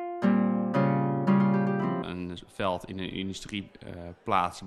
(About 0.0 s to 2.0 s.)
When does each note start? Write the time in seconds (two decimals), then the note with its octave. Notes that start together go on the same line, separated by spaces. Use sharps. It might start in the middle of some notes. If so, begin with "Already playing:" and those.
Already playing: F4
0.22 A#2 G3 C4
0.74 C#3 G3 C#4 F4
1.27 C#3 G3 C#4 F4
1.40 F4
1.54 G4
1.67 G4
1.79 F3 C4 E4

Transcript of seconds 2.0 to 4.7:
een veld in een industrie uh, plaatsen,